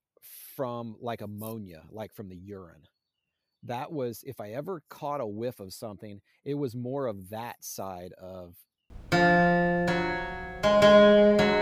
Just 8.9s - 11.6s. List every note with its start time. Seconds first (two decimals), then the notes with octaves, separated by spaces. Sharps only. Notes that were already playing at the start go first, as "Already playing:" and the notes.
9.12 F3
9.88 F#3
10.63 G#3
10.82 G#3
11.39 F#3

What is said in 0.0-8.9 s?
from like ammonia, like from the urine. That was if I ever caught a whiff of something, it was more of that side of